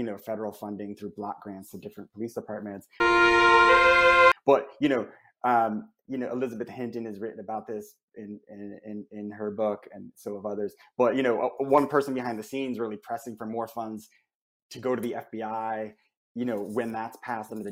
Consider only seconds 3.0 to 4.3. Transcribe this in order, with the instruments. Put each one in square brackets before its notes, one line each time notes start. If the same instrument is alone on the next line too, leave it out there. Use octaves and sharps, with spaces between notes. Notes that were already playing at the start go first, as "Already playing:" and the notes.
Already playing: [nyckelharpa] F4 [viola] A#4
[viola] C5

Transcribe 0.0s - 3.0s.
know federal funding through block grants to different police departments.